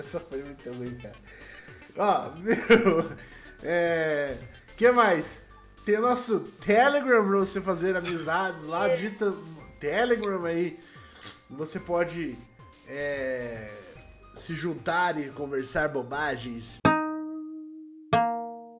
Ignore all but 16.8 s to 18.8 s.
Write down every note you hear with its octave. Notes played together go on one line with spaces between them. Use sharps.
D#4
A#3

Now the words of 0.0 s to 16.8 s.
essa foi muito ruim, cara. Ó, meu. É. que mais? Tem o nosso Telegram pra você fazer amizades lá, digita Telegram aí. Você pode é, se juntar e conversar bobagens,